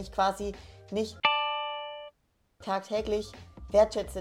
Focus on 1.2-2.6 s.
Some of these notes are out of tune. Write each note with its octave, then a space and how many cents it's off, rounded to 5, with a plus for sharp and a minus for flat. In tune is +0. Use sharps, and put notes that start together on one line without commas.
D5 +10 A5 +0